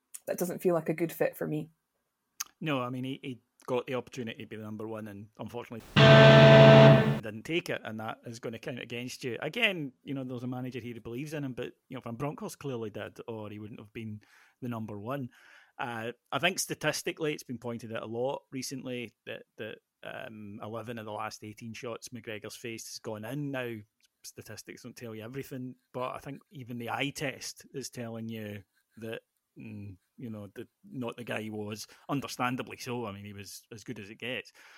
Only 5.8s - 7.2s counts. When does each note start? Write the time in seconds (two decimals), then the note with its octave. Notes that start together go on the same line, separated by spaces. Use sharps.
5.97 C#2 A3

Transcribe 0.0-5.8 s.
that doesn't feel like a good fit for me. No, I mean he, he got the opportunity to be the number one and unfortunately